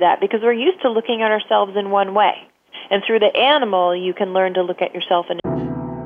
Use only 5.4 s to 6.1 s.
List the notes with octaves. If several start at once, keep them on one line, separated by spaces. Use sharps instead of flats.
D2 C3 E3 B3 F#4